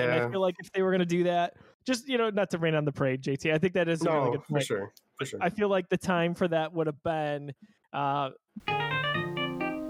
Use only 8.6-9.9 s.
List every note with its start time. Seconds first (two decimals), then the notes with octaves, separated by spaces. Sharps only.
8.68 D3 G#4
8.80 A#4
8.91 D3 C5
9.04 D5
9.14 F3 D#5
9.37 C4 D5
9.60 D#4 G4